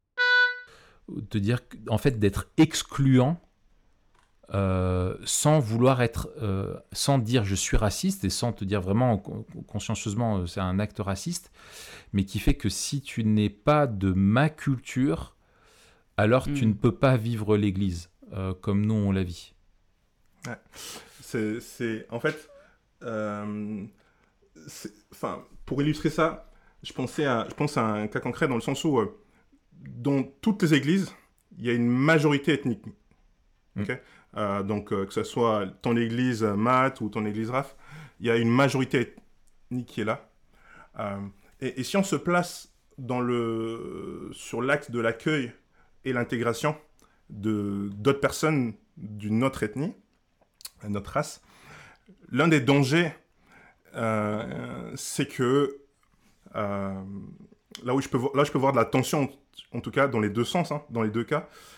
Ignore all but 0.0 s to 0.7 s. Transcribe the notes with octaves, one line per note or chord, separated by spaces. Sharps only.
B4